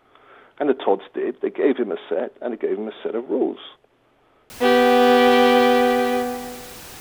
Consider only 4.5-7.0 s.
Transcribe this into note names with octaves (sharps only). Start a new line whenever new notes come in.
B3 G4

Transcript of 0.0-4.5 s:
And the Todds did. They gave him a set, and they gave him a set of rules.